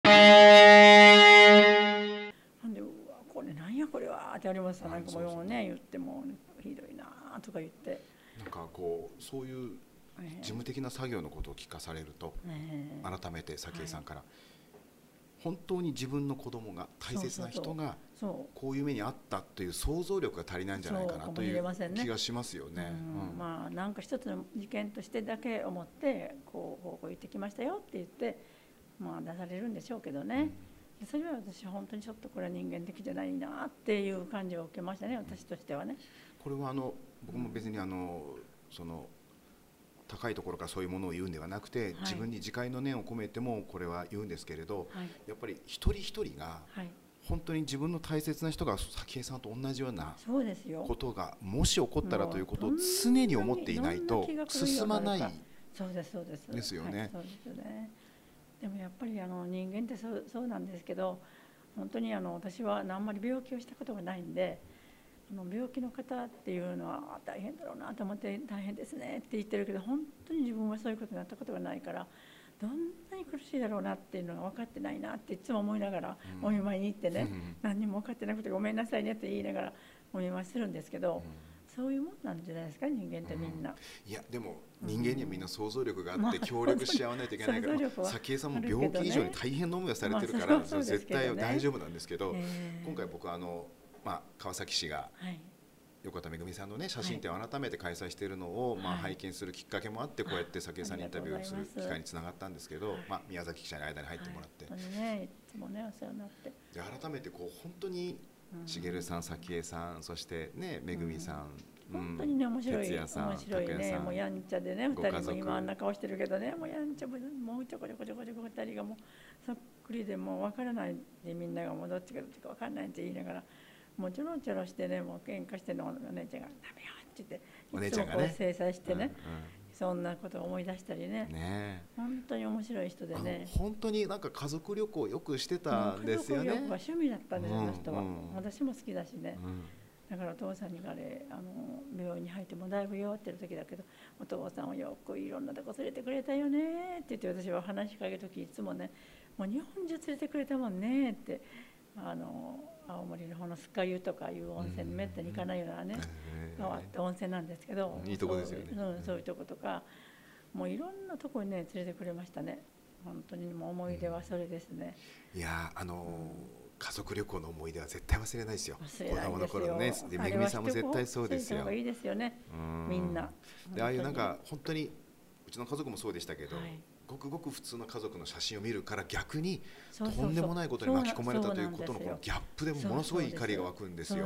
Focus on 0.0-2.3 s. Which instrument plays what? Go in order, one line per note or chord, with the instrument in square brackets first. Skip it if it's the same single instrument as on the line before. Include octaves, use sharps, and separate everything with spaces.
[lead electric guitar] G#4 D#5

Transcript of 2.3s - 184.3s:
なんで「うわこれなんやこれは」って有本さんなんかもね言ってもひどいなとか言って。なんかこうそういう事務的な作業のことを聞かされると、改めて早紀江さんから、本当に自分の子供が大切な人がこういう目にあったという想像力が足りないんじゃないかなという気がしますよね。まあなんか一つの事件としてだけ思ってこうこう言ってきましたよって言ってまあ出されるんでしょうけどね。うん、それは私本当にちょっとこれは人間的じゃないなっていう感じを受けましたね私としてはね。これはあの僕も別にあのその高いところからそういうものを言うんではなくて、はい、自分に自戒の念を込めてもこれは言うんですけれど、はい、やっぱり一人一人が、本当に自分の大切な人が早紀江さんと同じようなことがもし起こったらということを常に思っていないと進まないそうですそうです。ですよね。そうですよね。でもやっぱりあの人間ってそうそうなんですけど本当にあの私はあんまり病気をしたことがないんで。の病気の方っていうのは大変だろうなと思って大変ですねって言ってるけど本当に自分はそういうことになったことがないからどんなに苦しいだろうなっていうのが分かってないなっていつも思いながらお見舞いに行ってね、うん、何にも分かってなくてごめんなさいねって言いながらお見舞いするんですけど。うん。そういうもんなんじゃないですか人間ってみんな、うん、いやでも人間にはみんな想像力があって協力し合わないといけないから、早紀江さんも病気以上に大変な思いをされてるから、まあ絶対大丈夫なんですけど、えー、今回僕あのまあ、川崎市が横田めぐみさんの、ね、写真展を改めて開催しているのを、まあ、拝見するきっかけもあってこうやって早紀江さんにインタビューをする機会につながったんですけど、まあ、宮崎記者に間に入ってもらって、ね、いつもねお世話になって。で改めてこう本当に茂さん早紀江さんそしてねめぐみさん、本当にね面白い面白いね。もうやんちゃでね二人も今あんな顔してるけどねもうやんちゃもうちょこちょこちょこちょこ二人がもうそっくりでもう分からないでみんながもうどっちかどっちか分からないって言いながら。もうちょろちょろしてねもう喧嘩してのお姉ちゃんが「ダメよ」って言ってお姉ちゃんがね。制裁してね、うんうん、そんなことを思い出したりね。ね本当に面白い人でね。本当になんか家族旅行よくしてたんですよね。家族旅行は趣味だったんですよ、あの人は、うん、私も好きだしね、だからお父さんにあれあの病院に入ってもだいぶ弱ってる時だけどお父さんをよくいろんなとこ連れてくれたよねって言って私は話しかける時いつもねもう日本中連れてくれたもんねってあの青森の方の酸ヶ湯とかいう温泉にめったに行かないようなね、変わった温泉なんですけどいいとこですよねそう,、そういうとことかもういろんなとこにね連れてくれましたね本当にもう思い出はそれですね、うん、いやあのー家族旅行の思い出は絶対忘れないですよ。忘れないですよ。ね、でめぐみさんも絶対そうですよ。いいですよね。みんな。でああいうなんか本当にうちの家族もそうでしたけど、はい、ごくごく普通の家族の写真を見るから逆にとんでもないことに巻き込まれたということのこのギャップでもものすごい怒りが湧くんですよ。